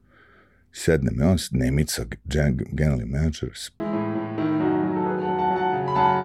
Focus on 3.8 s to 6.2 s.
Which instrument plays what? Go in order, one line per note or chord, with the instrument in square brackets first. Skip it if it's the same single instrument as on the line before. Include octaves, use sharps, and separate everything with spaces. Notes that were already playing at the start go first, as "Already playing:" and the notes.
Already playing: [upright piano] E3 G#3 E4
A2
A2
D#3 E4
F#2 D#4 F#4
F#3
A4
D#3 G#4 B4
F#5 A5
F#2
F#5 A5
F#3
F#5 A5
C#3
B5
F#2 F#5 A5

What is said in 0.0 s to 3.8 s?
sedne me on, Nemica, generalni manager,